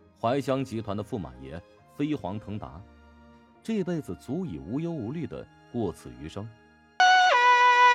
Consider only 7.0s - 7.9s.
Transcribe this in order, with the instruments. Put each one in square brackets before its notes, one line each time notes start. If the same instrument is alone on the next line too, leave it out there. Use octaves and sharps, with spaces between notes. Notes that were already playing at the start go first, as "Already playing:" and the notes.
Already playing: [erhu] F#5
B4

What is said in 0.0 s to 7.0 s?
怀香集团的驸马爷飞黄腾达，这辈子足以无忧无虑的过此余生。